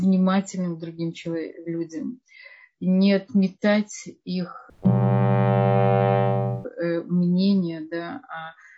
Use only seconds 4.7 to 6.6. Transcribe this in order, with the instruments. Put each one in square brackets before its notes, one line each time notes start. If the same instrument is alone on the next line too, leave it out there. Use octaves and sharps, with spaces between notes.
[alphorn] G2 [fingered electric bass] B2 F#3 G3